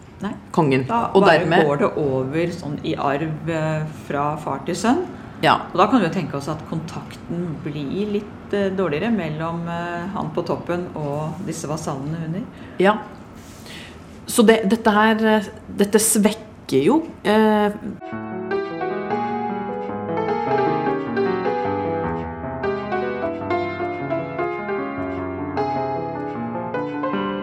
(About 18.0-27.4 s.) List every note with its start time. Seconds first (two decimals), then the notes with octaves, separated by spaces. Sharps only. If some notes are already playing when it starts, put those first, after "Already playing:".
Already playing: E4 F#4
18.12 A2
18.32 F#3
18.51 E4 G4
18.71 E3
18.81 F#4
18.90 G#3
19.10 A#2 G#4
19.30 A#2
19.49 G3
19.69 B3
19.89 G#2
20.08 E3
20.17 A4
20.28 A#3 G#4
20.47 C3 G#4
20.58 G4
20.67 D#3
20.86 C#4 G4
21.07 A#2
21.17 G4
21.26 F#3
21.45 B3 G#4
21.65 G2
21.85 E3
22.04 E2
22.23 E2
22.43 C3
22.62 G#3 G4
22.83 G#3
22.92 F#4
23.02 B3
23.22 G2 E4
23.41 G2
23.50 F4
23.61 E3
23.80 D4 F4
24.00 C#3
24.10 E4
24.19 E3
24.38 F4 G#4
24.59 G#3
24.68 G4
24.78 C#4
24.98 F#2
25.17 F#2
25.38 D3
25.56 C3 G#4
25.76 C3
25.96 E3
26.15 D4
26.35 A#2
26.55 F3
26.74 D3 B4
26.94 D3
27.03 C5
27.13 G3